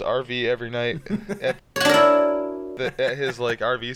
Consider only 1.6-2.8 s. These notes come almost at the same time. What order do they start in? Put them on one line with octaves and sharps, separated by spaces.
C#5 F#4 D4 A#4 E4